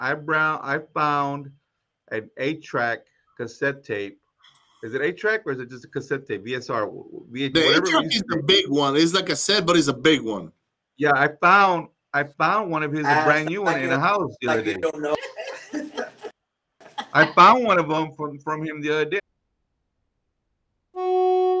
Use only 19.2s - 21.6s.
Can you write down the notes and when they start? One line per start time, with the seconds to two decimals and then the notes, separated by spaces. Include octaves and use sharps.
20.96 F#4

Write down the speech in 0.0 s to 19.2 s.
I brown. I found an eight-track cassette tape. Is it eight-track or is it just a cassette tape? VSR. VH, the eight-track is the big one. It's like a cassette, but it's a big one. Yeah, I found I found one of his, a brand new one in a house the other day. Don't know. I found one of them from, from him the other day.